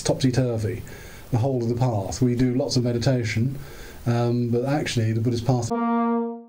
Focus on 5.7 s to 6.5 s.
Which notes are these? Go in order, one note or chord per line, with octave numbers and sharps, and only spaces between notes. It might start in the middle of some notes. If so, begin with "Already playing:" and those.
Already playing: A#3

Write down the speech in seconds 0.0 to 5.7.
topsy turvy, the whole of the path. We do lots of meditation, um, but actually, the Buddhist path